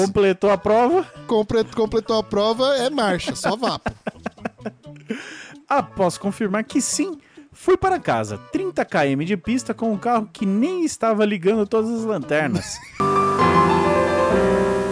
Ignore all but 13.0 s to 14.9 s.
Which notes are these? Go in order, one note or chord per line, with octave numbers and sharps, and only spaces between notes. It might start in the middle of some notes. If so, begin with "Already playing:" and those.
Already playing: G2 D3 G3 B3 C6 D6
D6
F2 E3 G3 B3 C6
C6
A5
D5
C5
D5
C5
B1 B2 G3 C4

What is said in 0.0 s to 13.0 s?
Completou a prova. Comple- completou a prova, é marcha, só vapo. Após confirmar que sim, fui para casa. 30 km de pista com um carro que nem estava ligando todas as lanternas.